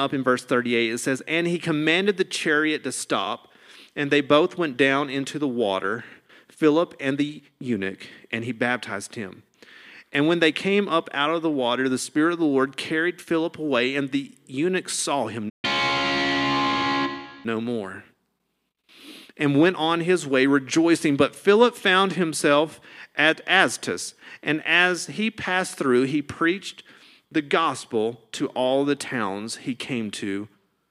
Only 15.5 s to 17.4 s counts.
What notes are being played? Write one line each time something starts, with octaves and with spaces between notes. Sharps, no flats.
C#4 F4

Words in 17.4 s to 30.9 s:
no more, and went on his way rejoicing. But Philip found himself at Azotus, and as he passed through, he preached the gospel to all the towns he came to